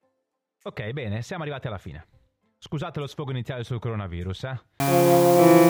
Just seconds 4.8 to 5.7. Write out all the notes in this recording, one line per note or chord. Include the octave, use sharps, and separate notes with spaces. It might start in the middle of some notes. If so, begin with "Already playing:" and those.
Already playing: C#3
F3
E3